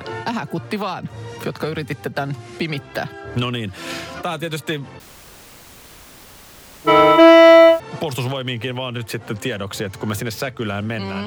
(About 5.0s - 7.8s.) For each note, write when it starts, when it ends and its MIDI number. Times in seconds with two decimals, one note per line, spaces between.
6.87 7.12 51
6.87 7.12 64
6.87 7.12 69
6.87 7.12 75
7.18 7.70 64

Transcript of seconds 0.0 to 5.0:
ähäkutti vaan, jotka yrititte tämän pimittää. No niin. Tää tietysti